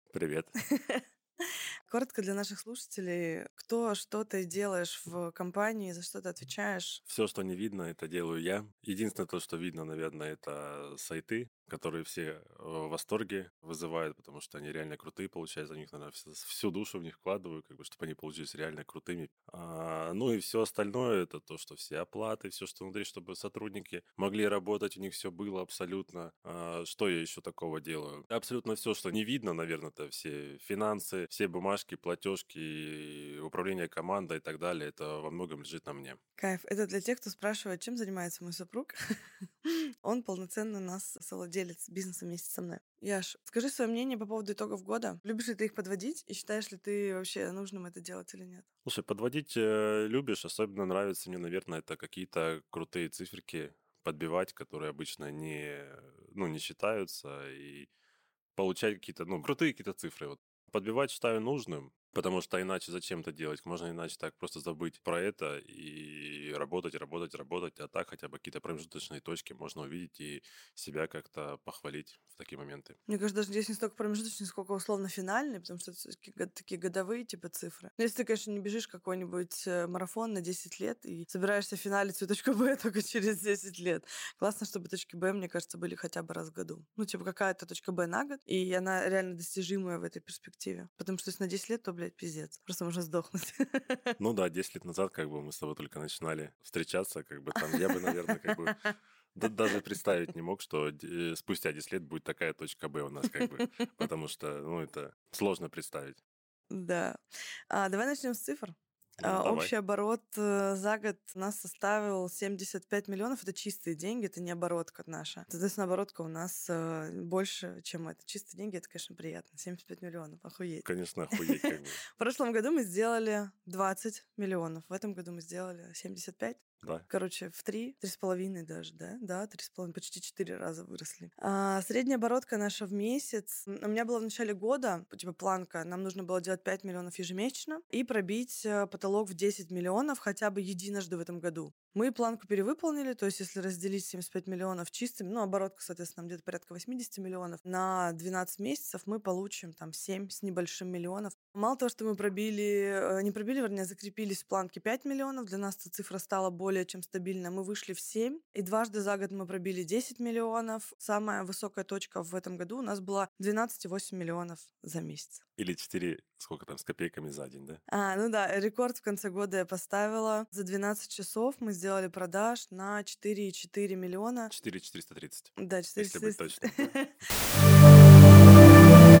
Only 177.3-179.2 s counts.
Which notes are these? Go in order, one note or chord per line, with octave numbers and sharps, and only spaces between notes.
G2 D3 D5
G2 E3
A2 E3 D5